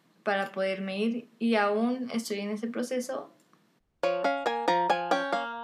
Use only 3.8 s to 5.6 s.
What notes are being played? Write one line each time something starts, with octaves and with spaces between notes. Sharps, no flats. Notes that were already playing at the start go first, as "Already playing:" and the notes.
F3 C#5
C#4 F5
A#3 G#5
F3 A#5
F3 G#5
C#4 G5
A#3 F5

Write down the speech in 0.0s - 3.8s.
para poderme ir y aún estoy en ese proceso